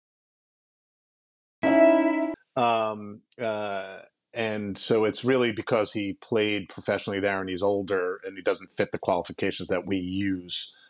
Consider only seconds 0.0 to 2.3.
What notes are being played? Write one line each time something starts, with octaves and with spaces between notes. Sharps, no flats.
C#4 D#4 E4 E5